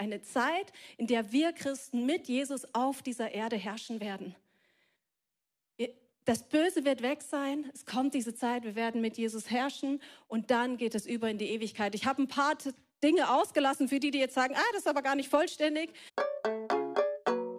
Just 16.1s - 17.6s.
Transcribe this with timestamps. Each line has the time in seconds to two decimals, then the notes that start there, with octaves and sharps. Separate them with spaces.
16.18 C#5 D5
16.45 A3
16.70 C#3 F4 G#4
16.96 G#4 D5
17.26 F#3 A#3 B4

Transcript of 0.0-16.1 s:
Eine Zeit, in der wir Christen mit Jesus auf dieser Erde herrschen werden. Das Böse wird weg sein. Es kommt diese Zeit. Wir werden mit Jesus herrschen. Und dann geht es über in die Ewigkeit. Ich habe ein paar Dinge ausgelassen für die, die jetzt sagen, ah, das ist aber gar nicht vollständig.